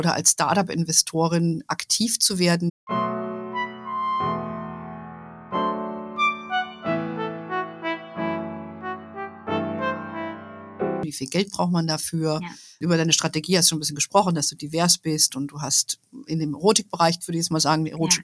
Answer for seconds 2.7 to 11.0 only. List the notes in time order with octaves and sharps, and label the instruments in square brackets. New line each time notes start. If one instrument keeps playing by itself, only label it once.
[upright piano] B2 F#3 A3 [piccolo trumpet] C6
[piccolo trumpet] B5
C6
[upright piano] E2 B2 A3
[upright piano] F#3 A3 D4 A4 C5 [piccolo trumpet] C6
[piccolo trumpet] D6
F#5
[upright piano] A2 E3 B3 [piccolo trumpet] E5
[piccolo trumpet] A4
F#4
E4
[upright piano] F#2 E3 A3 [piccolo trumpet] E4
[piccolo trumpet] F#4
G4
[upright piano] G2 E3 A3 [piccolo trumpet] A4
[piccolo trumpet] C5
E4
[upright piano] E3 G3 C4 F#4